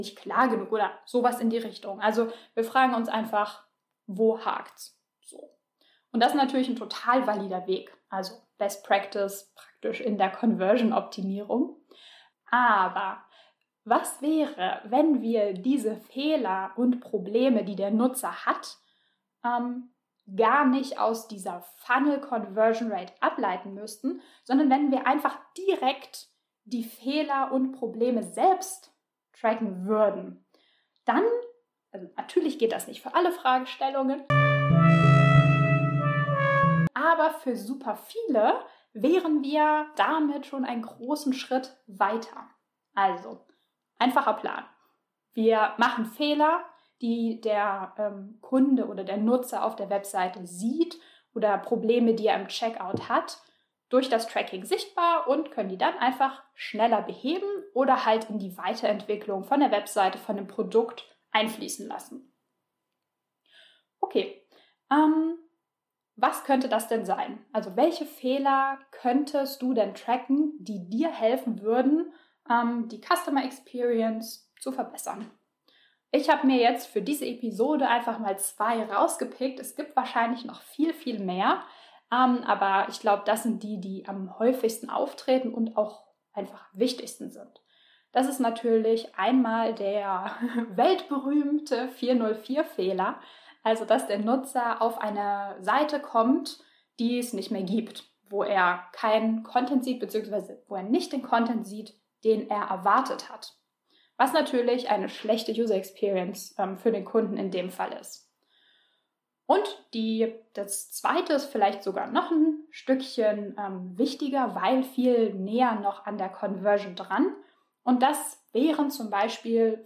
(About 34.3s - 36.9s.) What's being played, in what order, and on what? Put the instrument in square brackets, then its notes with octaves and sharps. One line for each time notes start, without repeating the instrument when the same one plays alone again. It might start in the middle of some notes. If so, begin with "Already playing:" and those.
Already playing: [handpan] C#3 [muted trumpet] D5
[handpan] E3 [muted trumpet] E5
[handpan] C#3
D3
[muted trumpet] D5
C#5
[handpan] E3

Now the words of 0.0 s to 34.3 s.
nicht klar genug oder sowas in die Richtung. Also wir fragen uns einfach, wo hakt's? So. Und das ist natürlich ein total valider Weg. Also Best Practice praktisch in der Conversion-Optimierung. Aber was wäre, wenn wir diese Fehler und Probleme, die der Nutzer hat, ähm, gar nicht aus dieser Funnel Conversion Rate ableiten müssten, sondern wenn wir einfach direkt die Fehler und Probleme selbst tracken würden, dann, also natürlich geht das nicht für alle Fragestellungen,